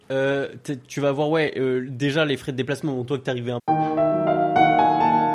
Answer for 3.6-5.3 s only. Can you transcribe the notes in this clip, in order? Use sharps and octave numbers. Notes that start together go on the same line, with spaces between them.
D#3 G5
E5
F#3
F5
D#3 F#5
G#5
A#3 A5